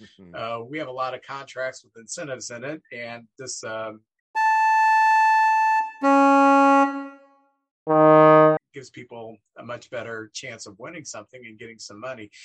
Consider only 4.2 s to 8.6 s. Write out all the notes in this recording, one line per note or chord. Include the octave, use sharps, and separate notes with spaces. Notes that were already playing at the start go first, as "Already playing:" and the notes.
A5
C#4
D#3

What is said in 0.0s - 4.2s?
Uh, we have a lot of contracts with incentives in it and this um,